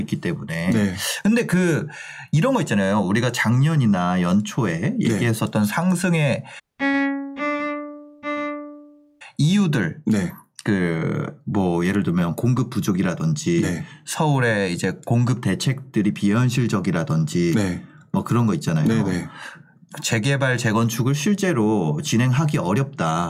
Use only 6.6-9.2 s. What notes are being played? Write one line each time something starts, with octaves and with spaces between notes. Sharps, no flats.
C#4
D4
D4